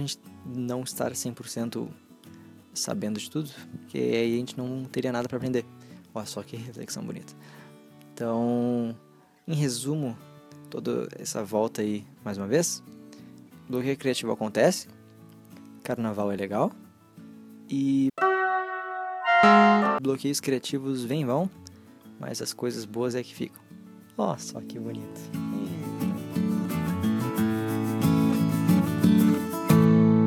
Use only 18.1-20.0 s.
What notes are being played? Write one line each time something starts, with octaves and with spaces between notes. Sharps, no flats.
F#4 E5
F5 A#5 C6
G#3 E6
A3 C4 D5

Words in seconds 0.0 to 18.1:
gente não estar 100% sabendo de tudo, porque aí a gente não teria nada para aprender. Olha só que reflexão bonita. Então, em resumo, toda essa volta aí, mais uma vez, bloqueio criativo acontece, carnaval é legal, e